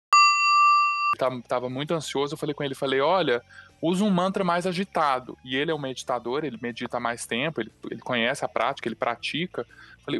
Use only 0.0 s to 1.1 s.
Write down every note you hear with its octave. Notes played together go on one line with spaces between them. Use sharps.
D6